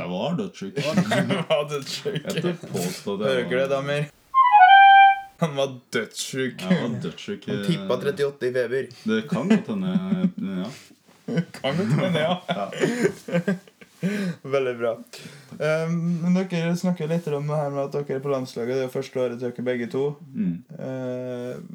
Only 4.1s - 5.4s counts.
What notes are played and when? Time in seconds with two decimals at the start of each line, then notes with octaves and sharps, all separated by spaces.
4.33 C6
4.42 B5
4.50 G#5
4.58 F#5
4.66 G5